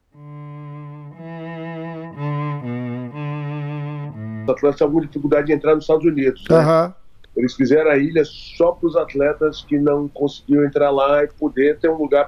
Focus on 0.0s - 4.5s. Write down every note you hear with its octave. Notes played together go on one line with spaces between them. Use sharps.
D3
E3
D3
B2
D3
A2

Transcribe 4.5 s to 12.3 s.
atletas estavam com dificuldade de entrar nos Estados Unidos. né? Aham. Eles fizeram a ilha só para os atletas que não conseguiam entrar lá e poder ter um lugar